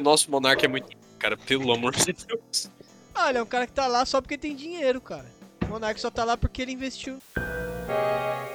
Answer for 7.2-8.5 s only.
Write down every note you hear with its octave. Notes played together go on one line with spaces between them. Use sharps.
A#1 C3 A#3 B4 G6
C3 G4 G#4 C#5 D#5 F5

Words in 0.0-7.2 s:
nosso monarca é muito. Cara, pelo amor de Deus. Ah, ele é um cara que tá lá só porque tem dinheiro, cara. O Monark só tá lá porque ele investiu